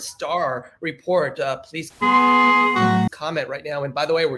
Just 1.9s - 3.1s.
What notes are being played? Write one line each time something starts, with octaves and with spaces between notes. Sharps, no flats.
B3 G#4 C6
A2 F#3 F#4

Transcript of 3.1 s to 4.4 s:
comment right now. And by the way, we're